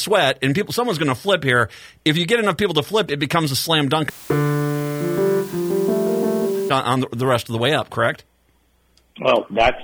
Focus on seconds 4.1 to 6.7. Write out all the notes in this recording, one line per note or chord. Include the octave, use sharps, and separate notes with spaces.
D3
F3
G3
F3
G3
A3
A#3
A3
G3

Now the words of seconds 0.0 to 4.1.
sweat, and people someone's going to flip here. If you get enough people to flip, it becomes a slam dunk